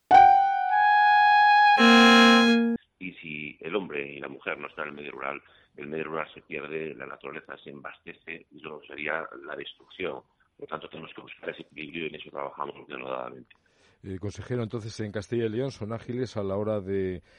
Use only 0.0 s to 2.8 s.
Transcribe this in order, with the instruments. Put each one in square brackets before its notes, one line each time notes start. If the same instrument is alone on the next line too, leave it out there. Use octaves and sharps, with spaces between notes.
[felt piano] F#5 G5
[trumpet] G#5
[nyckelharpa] A#3 G#5 [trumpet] C4